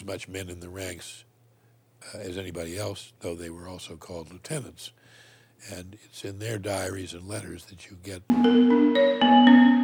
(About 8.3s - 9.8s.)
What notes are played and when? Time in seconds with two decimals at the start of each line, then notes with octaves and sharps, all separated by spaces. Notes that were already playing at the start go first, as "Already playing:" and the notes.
Already playing: B3
8.44 A#4
8.70 D4
8.95 C#5
9.22 B3
9.47 C#4